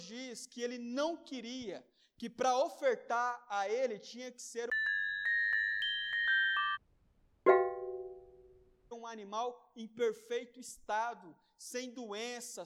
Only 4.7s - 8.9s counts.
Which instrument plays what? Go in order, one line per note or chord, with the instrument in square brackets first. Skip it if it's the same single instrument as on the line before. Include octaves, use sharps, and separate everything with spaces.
[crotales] A6
G#6
A#6
A6
G7
A#6
G6
D6
[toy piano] F#4 G4 B4 D#5 F5 G5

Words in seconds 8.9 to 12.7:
um animal em perfeito estado, sem doença,